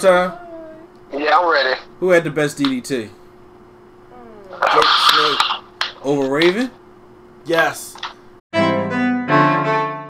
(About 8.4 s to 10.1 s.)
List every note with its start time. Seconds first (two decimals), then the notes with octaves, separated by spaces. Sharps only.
8.53 G#2 E3 G3 C4 E4 E5
8.90 B3 B4
9.27 D3 F3 A3 C#4
9.64 A3 A4